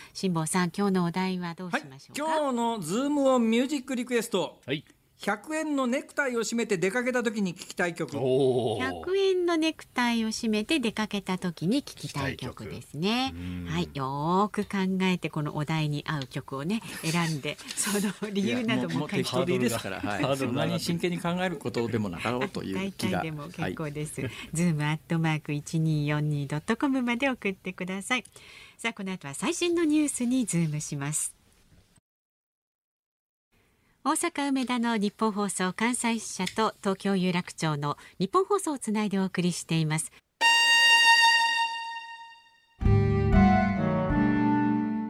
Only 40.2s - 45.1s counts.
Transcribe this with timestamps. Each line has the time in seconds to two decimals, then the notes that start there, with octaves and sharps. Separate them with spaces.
40.42 A#5
42.81 D2 G#2 G3 G4
43.32 G2 G3 A3 F4 E5 F#5
43.75 B2 D#3 F#3 A3
44.10 B2 G3 A3 D4
44.61 A3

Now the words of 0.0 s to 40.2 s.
辛坊さん今日のお題はどうしましょうか、はい、今日のズームオンミュージックリクエスト、はい 100円のネクタイを締めて出かけた時に聞きたい曲。100円のネクタイを締めて出かけた時に聞きたい曲ですね。はい、よく考えてこのお題に合う曲をね選んで、 その理由なども書いていですから、はい、そんなに真剣に考えることでもなかろうという気が。大体でも結構です。はい、ズームアットマーク一二四二ドットコムまで送ってください。さあこの後は最新のニュースにズームします。大阪梅田のニッポン放送関西支社と東京有楽町のニッポン放送をつないでお送りしています。